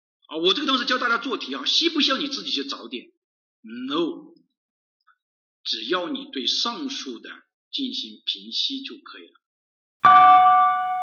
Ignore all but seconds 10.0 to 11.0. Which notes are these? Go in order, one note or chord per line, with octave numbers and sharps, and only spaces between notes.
F#5 D6